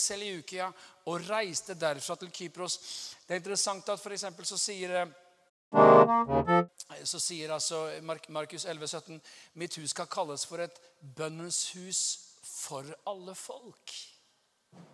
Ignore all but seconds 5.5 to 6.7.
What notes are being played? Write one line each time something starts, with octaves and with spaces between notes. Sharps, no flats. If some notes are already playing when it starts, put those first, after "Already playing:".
C3 D#3 G#3 A#3 D4
A#3
D#2 C#3
F3 A4